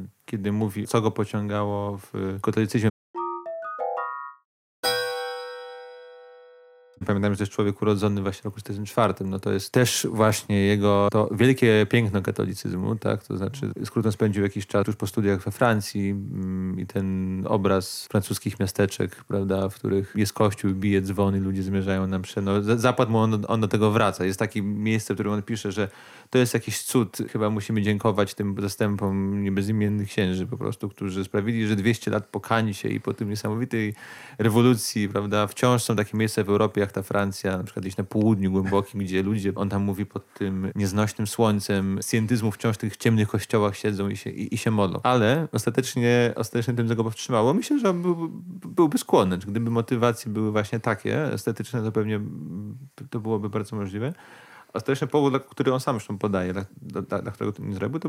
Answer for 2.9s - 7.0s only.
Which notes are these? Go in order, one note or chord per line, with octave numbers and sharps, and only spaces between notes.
F4 A#5 D6 D#6
E5
D#6 F#6
B4 C5 D#5 F5 G5 G#5
B5 C#6 D#6 F6 A#6
B4 E5 G5 A#5 B5 C#6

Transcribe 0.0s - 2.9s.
kiedy mówi, co go pociągało w katolicyzmie.